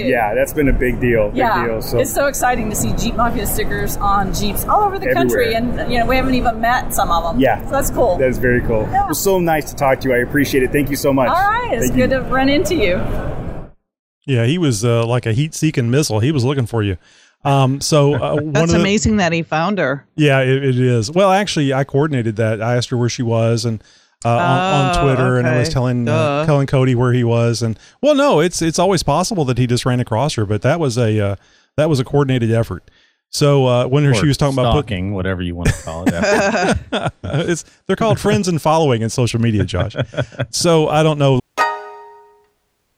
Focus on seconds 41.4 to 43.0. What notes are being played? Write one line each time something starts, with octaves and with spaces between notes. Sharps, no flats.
G#4 D#5 F#5 A#5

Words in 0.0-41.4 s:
yeah, that's been a big deal. Big Yeah, deal. So it's so exciting to see Jeep Mafia stickers on Jeeps all over the country, and you know we haven't even met some of them. Yeah. so that's cool. That is very cool. Yeah. It was so nice to talk to you. I appreciate it. Thank you so much. all right, it's Thank good you. to run into you. Yeah, he was uh, like a heat-seeking missile. He was looking for you. Um, so uh, one That's of the, amazing that he found her. Yeah, it, it is. Well, actually, I coordinated that. I asked her where she was and uh, on, on Oh, Twitter, and I was telling uh, telling Cody where he was. And well, no, it's it's always possible that he just ran across her, but that was a uh, that was a coordinated effort. So uh, when her, Or she was talking about put, stalking, whatever you want to call it. it's they're called friends and following in social media, Josh. so I don't know.